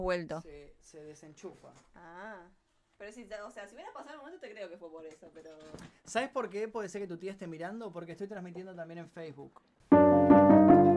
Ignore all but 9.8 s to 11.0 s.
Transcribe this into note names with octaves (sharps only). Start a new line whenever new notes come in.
F#2 D4
C#3
G2 D4
G2 D#4
D3 F4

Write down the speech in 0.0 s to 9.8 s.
vuelto. Se, se desenchufa. Ah. Pero si, o sea, si hubiera pasado el momento te creo que fue por eso, pero... ¿Sabes por qué puede ser que tu tía esté mirando? Porque estoy transmitiendo también en Facebook.